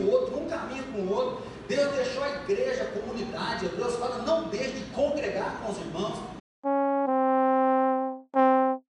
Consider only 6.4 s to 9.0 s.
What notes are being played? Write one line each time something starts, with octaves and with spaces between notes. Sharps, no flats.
C#4
C4
C4